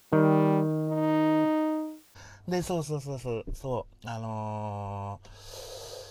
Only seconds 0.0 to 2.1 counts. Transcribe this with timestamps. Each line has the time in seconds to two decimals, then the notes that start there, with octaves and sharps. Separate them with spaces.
0.13 D#3 G3
0.90 D#4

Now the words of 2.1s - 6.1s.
で、そうそうそうそう、そう、あのー、